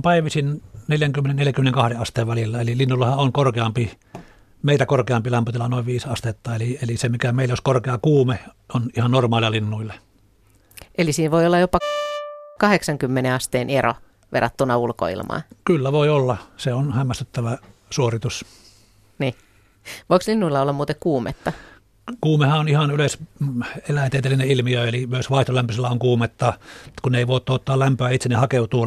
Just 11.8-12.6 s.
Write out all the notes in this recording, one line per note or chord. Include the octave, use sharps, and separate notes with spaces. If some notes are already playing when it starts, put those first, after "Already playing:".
Already playing: D5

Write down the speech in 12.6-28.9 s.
80 asteen ero verrattuna ulkoilmaan. Kyllä voi olla. Se on hämmästyttävä suoritus. Niin. Voiko linnuilla olla muuten kuumetta? Kuumehan on ihan yleis eläintieteellinen ilmiö, eli myös vaihtolämpöisellä on kuumetta. Kun ne ei voi tuottaa lämpöä itse, ne hakeutuu